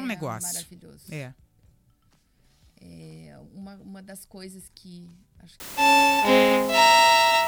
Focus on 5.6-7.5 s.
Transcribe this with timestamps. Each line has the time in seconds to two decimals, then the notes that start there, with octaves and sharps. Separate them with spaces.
5.78 C#4 A5
6.23 G#3 C4
6.70 E5 A#5